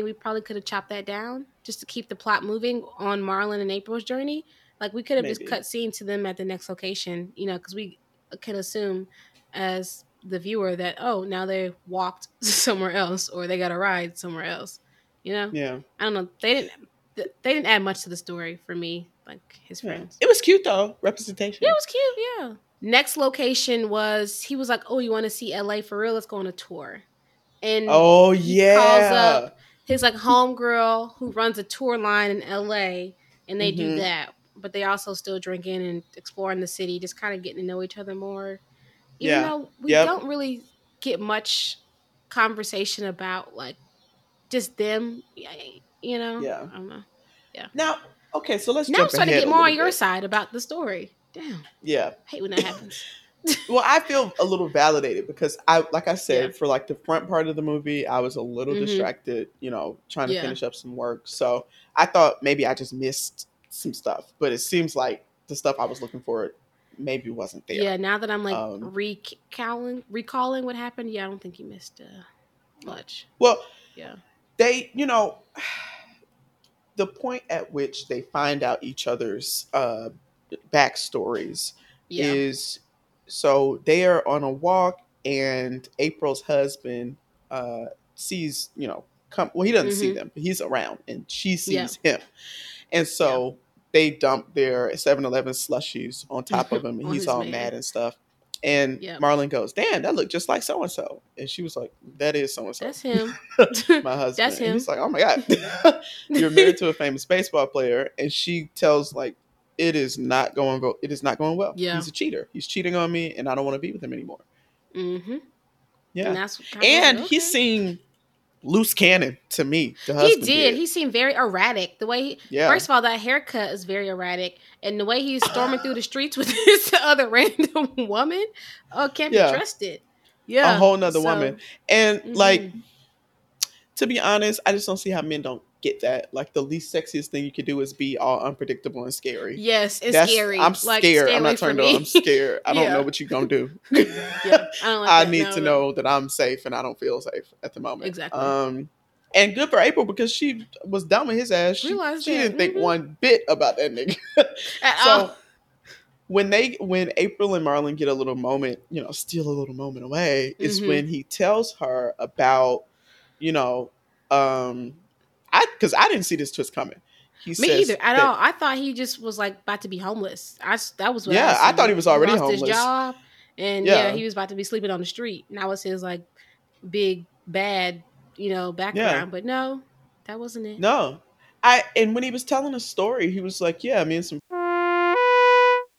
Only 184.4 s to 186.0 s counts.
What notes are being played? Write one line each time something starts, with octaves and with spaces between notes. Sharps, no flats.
F4
B4